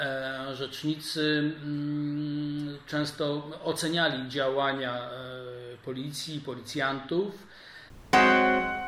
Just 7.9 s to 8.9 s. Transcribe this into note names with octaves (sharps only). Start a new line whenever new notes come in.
F#3 G#3 C4 F#5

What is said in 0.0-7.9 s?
rzecznicy mm, często oceniali działania policji, policjantów,